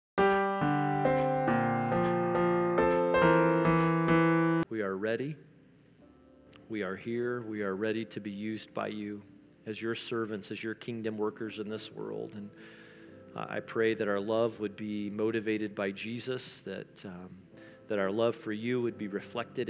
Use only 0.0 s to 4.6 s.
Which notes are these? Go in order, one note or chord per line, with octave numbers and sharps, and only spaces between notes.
G3 G4
D3
C4
A#2
F3
F3
C4 A4
C5
E3 A#4
E3
E3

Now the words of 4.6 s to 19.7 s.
we are ready. We are here. We are ready to be used by you as your servants, as your kingdom workers in this world. And I pray that our love would be motivated by Jesus, that, um, that our love for you would be reflected